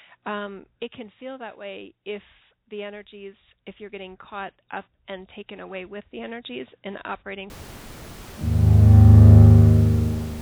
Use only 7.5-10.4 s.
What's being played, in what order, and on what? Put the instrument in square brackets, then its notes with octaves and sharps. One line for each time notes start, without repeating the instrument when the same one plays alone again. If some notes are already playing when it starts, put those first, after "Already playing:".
[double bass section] D#2 G#2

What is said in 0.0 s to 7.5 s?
Um, it can feel that way if the energies if you're getting caught up and taken away with the energies and operating